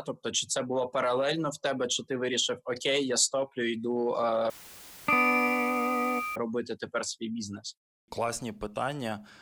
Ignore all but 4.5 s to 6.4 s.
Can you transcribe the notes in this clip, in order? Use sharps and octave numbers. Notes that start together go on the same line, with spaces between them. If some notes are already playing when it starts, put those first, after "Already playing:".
B3 D4 D#6 D7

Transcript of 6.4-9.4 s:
робити тепер свій бізнес? Класні питання.